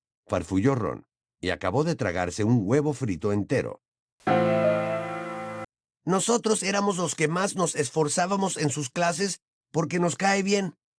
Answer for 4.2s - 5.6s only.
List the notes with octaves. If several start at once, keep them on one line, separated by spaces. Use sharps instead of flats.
A2 E3 A3 C4 F4 F#5
E5
D#5
E5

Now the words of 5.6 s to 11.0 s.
Nosotros éramos los que más nos esforzábamos en sus clases porque nos cae bien,